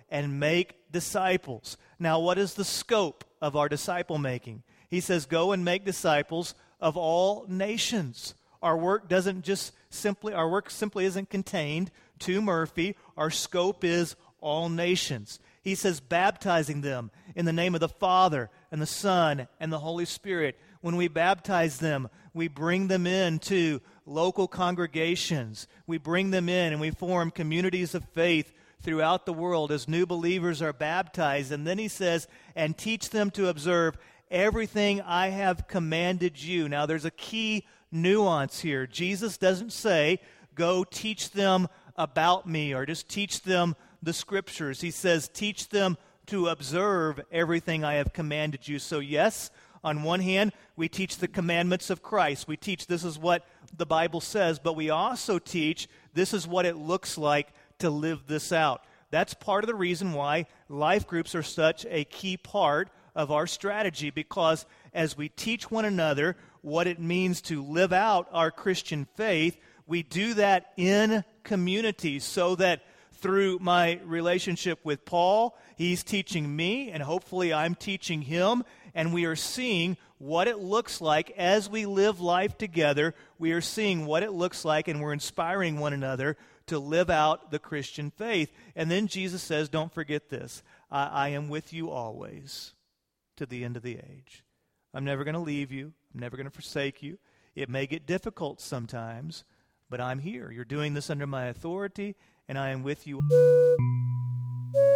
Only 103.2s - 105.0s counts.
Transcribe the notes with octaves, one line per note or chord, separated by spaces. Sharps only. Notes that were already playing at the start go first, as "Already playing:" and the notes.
Already playing: D3
B4
B2
C#5